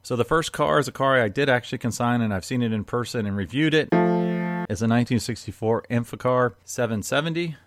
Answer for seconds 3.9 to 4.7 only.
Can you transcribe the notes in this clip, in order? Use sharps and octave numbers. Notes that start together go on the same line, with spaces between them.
F3 A3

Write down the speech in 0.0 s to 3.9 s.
So the first car is a car I did actually consign and I've seen it in person and reviewed it.